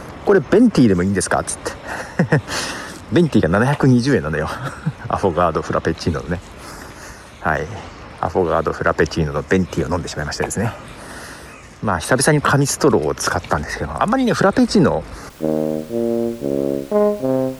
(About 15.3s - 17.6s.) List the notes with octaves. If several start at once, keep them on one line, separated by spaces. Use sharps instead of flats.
D#2
A#2
C#2
G#3
C3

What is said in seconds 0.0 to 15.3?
これベンティーでもいいんですかつって。ベンティーが720円なのよ。アフォガードフラペチーノのね。はい。アフォガードフラペチーノのベンティーを飲んでしまいましてですね。まあ久々に紙ストローを使ったんですけどあんまりねフラペチーノ